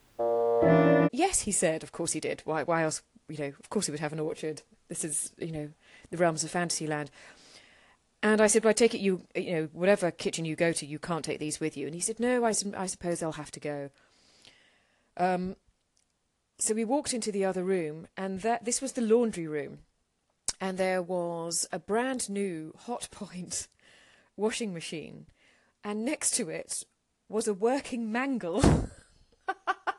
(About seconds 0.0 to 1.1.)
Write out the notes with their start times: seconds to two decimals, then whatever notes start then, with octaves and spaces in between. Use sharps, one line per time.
0.19 A#2
0.62 E3 C#4 D4 E4 E5